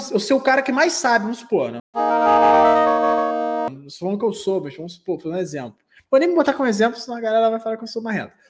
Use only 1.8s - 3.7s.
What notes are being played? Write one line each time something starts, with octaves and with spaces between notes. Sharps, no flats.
A#3 D#4 G#4
A#4
A#4
G#4
G#4
G4
E5
D#5
C#5
C#5
C#5